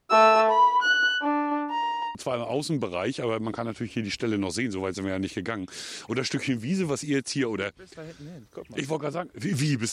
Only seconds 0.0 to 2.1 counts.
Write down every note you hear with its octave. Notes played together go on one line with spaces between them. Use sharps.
A3 E6
B5
F#6
D4
A#5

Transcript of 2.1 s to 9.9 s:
zwar im Außenbereich, aber man kann natürlich hier die Stelle noch sehen, so weit sind wir ja nicht gegangen. Und das Stückchen Wiese, was ihr jetzt hier, oder Bis da hinten hin, guck mal. ich wollte gerade sagen, wie, wie bis